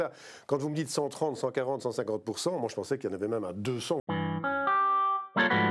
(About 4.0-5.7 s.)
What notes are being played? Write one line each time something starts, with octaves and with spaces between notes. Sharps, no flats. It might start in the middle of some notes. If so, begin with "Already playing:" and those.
G2 E3
C#4
G4
G3 A#3 E4 F4 A4 C#5
G#2 F3 G3 A3 F#4 B4